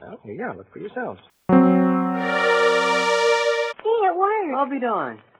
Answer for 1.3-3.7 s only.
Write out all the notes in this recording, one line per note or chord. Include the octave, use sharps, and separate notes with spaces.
F#3 C4
A#4 D5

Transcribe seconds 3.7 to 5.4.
Gee, it worked. I'll be darned.